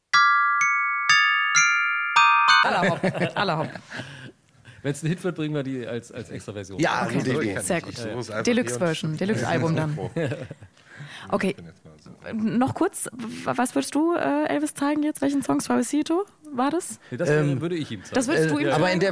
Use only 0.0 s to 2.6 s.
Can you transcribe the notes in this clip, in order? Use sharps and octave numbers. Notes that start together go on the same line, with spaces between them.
D6 F6 G#6 B6
C#7
D#6 G#6 A6 C#7 F7
F6 C7 D7
A#5 D6 D#6 G6 D#7
C6 D#6 F#6 G6 C#7 F#7